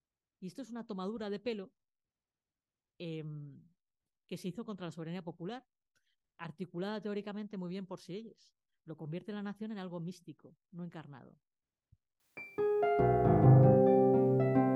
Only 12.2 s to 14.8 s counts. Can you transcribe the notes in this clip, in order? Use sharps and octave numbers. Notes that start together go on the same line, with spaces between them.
D7
G#4
F5
B1
G#1
C3
G3
D5
A#3
E5
C4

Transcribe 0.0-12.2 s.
Y esto es una tomadura de pelo em, que se hizo contra la soberanía popular, articulada teóricamente muy bien por ellos. Lo convierte la nación en algo místico, no encarnado